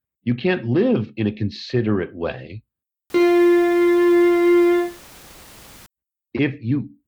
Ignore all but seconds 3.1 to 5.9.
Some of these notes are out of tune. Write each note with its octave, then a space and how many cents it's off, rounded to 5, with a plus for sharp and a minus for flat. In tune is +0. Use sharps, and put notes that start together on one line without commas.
F4 -5